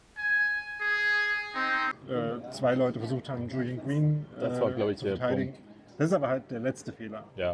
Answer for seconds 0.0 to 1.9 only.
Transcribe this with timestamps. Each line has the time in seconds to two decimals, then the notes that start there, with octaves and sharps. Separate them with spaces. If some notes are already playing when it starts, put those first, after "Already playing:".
0.17 G#5
0.81 G#4
1.54 C4 D#4